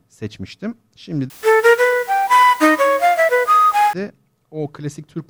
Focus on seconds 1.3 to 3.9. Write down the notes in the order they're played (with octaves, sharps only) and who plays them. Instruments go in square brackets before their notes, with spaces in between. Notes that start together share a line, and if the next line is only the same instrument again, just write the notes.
[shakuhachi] A4
A#4
B4
G5
B5
D#4
C#5
F5
E5
B4
D#6
G#5